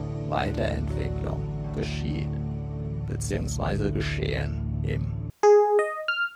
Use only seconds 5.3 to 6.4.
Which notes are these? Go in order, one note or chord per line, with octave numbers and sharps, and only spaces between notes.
G#4
D#5
F6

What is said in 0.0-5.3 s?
Weiterentwicklung geschieht, beziehungsweise geschehen im